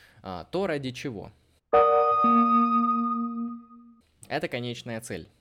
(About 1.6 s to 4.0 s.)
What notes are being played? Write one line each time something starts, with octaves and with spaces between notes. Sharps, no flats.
A#4 D5 F#5 D#6
A#3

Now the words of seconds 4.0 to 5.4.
Это конечная цель.